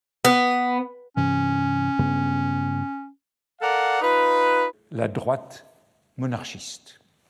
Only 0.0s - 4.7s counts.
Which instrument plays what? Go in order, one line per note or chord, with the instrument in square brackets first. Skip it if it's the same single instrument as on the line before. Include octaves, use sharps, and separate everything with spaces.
[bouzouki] B3
[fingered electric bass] G2 C3 E3 [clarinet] C#4
[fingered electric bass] G2 C#3 B3
[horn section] A4 A#4 D5 F5 F#5
D#4 F4 B4